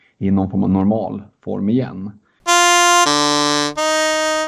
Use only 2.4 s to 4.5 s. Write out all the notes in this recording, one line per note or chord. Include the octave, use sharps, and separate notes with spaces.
F4
D3
D#4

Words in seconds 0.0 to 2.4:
i någon form av normal form igen.